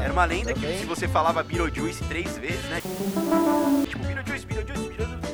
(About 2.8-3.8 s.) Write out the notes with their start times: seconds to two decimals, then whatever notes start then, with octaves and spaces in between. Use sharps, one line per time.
2.85 F#3
3.00 G3
3.16 E4
3.26 D4
3.31 E4
3.47 D4
3.63 C#4